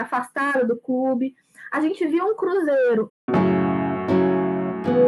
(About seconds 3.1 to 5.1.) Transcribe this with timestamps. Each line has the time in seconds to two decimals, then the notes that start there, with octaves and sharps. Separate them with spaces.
3.28 B2
3.33 F#2 A2 C#3 F#3 C#4 E4
4.08 C#3 F#3 C#4 E4
4.84 C#3 E3 B3